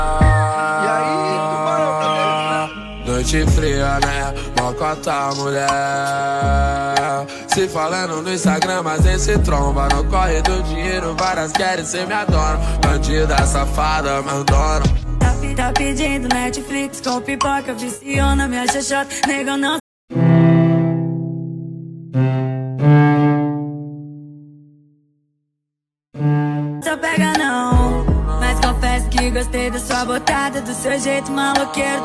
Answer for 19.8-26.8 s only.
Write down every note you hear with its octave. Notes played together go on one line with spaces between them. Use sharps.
C3 E3
C3
D3
D3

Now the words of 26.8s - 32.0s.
se apega, não. Mas confesso que gostei da sua botada, do seu jeito maloqueiro,